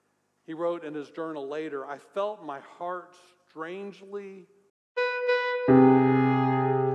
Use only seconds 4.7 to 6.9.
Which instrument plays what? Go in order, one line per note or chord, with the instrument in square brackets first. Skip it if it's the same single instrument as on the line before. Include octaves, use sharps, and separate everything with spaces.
[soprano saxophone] B4
B4
[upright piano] C3 [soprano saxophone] G#4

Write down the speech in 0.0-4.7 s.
He wrote in his journal later, I felt my heart strangely